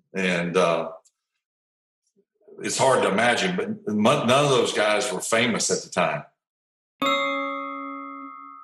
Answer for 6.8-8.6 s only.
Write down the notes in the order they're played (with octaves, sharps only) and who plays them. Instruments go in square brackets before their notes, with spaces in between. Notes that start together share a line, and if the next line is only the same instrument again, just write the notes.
[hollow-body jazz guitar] C#4 [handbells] C#6 C7 [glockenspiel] D#6 E6